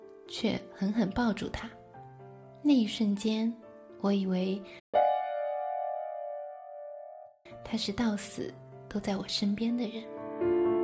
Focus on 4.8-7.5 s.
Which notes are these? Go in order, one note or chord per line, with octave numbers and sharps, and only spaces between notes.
D5 D#5 F5 F#5 G#5